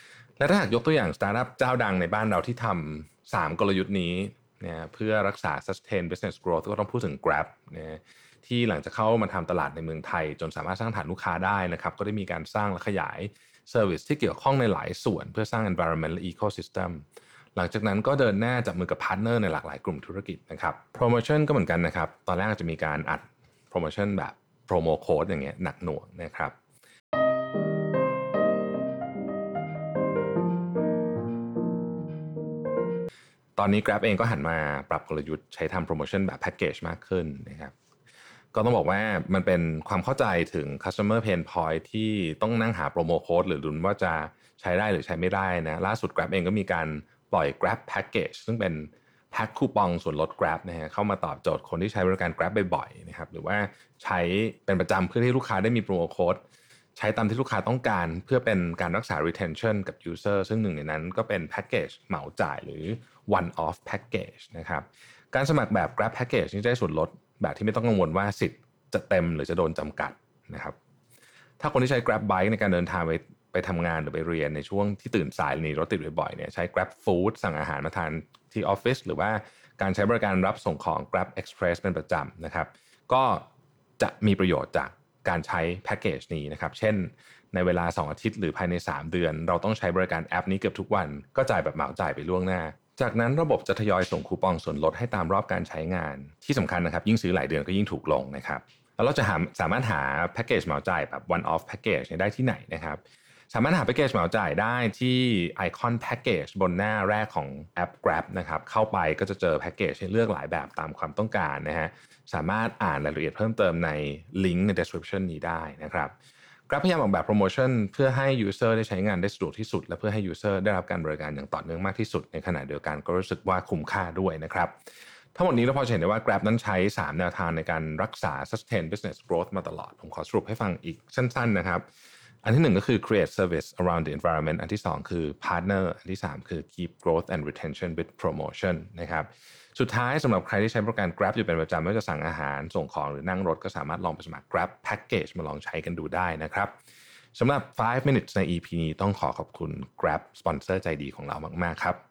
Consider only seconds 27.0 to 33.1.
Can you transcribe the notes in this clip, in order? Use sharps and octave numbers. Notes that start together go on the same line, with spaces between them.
C3 D#5
D#3 G3
C3 C5
G3 A#3 D#4 D#5
C3 D#5
F5
G3 C4 D#4
D#5
D#3 F5
D#5
G3 C4 D#4 C5
A#4
F3
A#3 D#4
A#2
F3 A#3 D#4
D#3
A#3 D#4
C5
F3 A#4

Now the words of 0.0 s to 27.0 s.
และถ้าหากยกตัวอย่างสตาร์ทอัพเจ้าดังในบ้านเราที่ทำสามกลยุทธ์นี้ เนี่ยเพื่อรักษา sustain business growth ก็ต้องพูดถึง Grab เนะ ที่หลังจากเข้ามาทำตลาดในเมืองไทย จนสามารถสร้างฐานลูกค้าได้นะครับ ก็ได้มีการสร้างและขยาย service ที่เกี่ยวข้องในหลายส่วน เพื่อสร้าง environment และ ecosystem หลังจากนั้นก็เดินหน้าจับมือกับพาร์ทเนอร์ในหลากหลายกลุ่มธุรกิจนะครับโปรโมชั่นก็เหมือนกันนะครับ ตอนแรกจะมีการอัดโปรโมชั่นแบบ promo code อย่างเงี้ยหนักหน่วงนะครับ